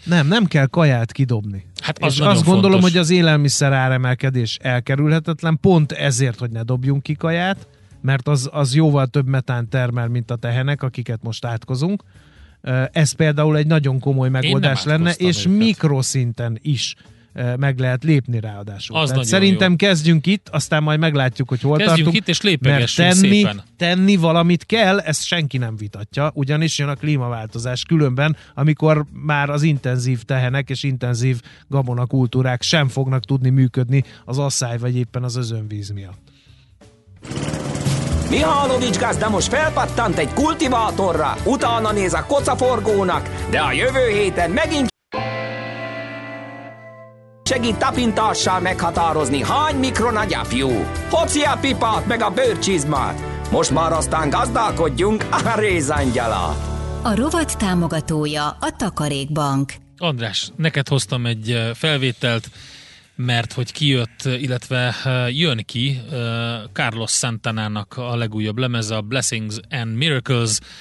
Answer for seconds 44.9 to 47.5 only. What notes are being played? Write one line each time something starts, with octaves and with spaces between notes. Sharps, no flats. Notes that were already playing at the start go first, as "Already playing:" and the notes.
A#2 A3 C#4 D4 F4 C5 E5 G5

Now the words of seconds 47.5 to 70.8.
segít tapintással meghatározni, hány mikron a gyapjú. Hoci a pipát meg a bőrcsizmát. Most már aztán gazdálkodjunk a rézangyala. A rovat támogatója a Takarékbank. András, neked hoztam egy felvételt, mert hogy kijött, illetve eh, jön ki eh, Carlos Santanának a legújabb lemeze, a Blessings and Miracles.